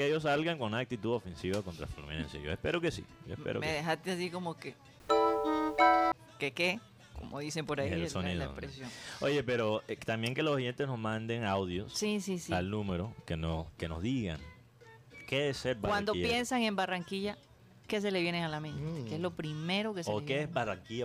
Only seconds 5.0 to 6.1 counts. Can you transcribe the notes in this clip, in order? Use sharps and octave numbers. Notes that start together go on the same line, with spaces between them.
E4 A4 D5 G5 B5 E6
D#4
E4 D5 F#5 B5 E6 G6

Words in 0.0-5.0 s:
ellos salgan con una actitud ofensiva contra Fluminense. Yo espero que sí. Yo espero Me que sí. dejaste así como que,